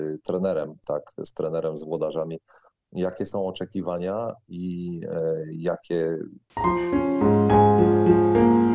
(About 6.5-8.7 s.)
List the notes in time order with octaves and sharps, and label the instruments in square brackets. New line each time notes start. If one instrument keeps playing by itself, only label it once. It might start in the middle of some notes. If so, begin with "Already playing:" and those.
[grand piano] A#5
F3 C6
C#4
G#2
G#2 G#5
F3
F3
A#3